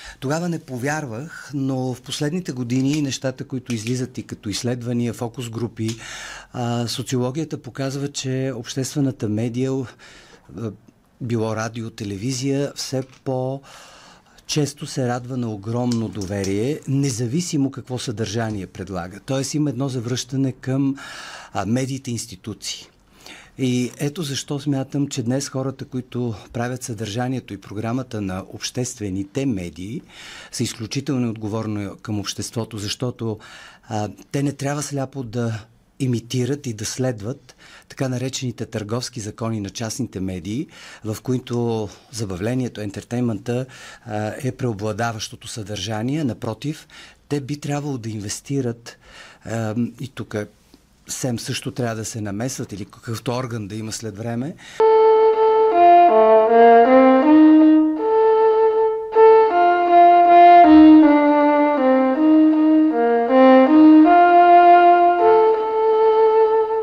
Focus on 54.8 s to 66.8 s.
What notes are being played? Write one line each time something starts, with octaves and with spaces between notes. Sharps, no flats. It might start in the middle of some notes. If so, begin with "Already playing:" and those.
Already playing: A4
A4
F4
A3
A#3
C4
D#4
A4
A4
F4
F4
F4
D#4
D4
C4
D#4
D#4
A#3
C4
D#4
F4
A4
A4